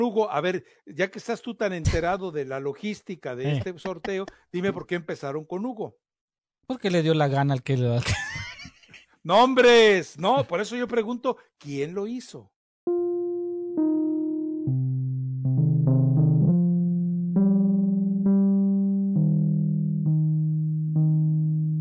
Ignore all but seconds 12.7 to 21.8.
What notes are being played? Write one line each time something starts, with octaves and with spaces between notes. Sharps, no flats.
F4
D#4
C3
C3
D#3
C3
D#3
G3
F3
G3
G3
D#3
D#3
D#3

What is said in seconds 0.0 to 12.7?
Hugo? A ver, ya que estás tú tan enterado de la logística de este sorteo, dime por qué empezaron con Hugo. Porque le dio la gana al que, al que- Nombres, no, por eso yo pregunto, ¿quién lo hizo?